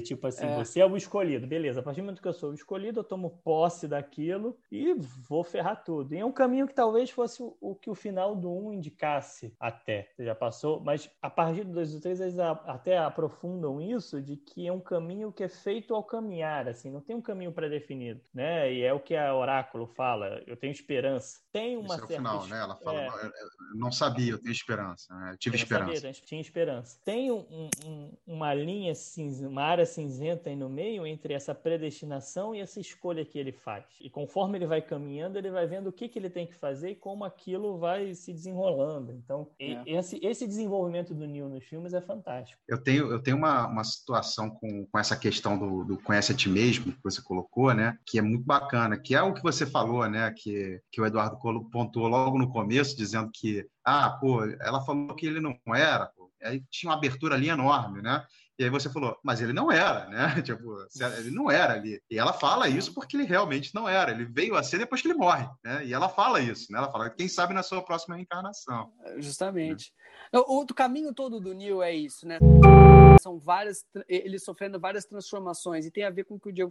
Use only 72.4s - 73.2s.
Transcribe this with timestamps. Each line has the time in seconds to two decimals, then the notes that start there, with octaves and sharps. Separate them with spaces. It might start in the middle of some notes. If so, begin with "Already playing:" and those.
Already playing: D2 C#3 E3
72.63 G4 G5